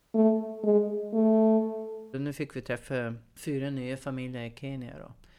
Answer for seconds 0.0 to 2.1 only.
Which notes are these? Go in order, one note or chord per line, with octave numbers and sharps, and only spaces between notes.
A3
G#3
A3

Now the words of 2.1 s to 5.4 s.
Och nu fick vi träffa fyra nya familjer i Kenya då.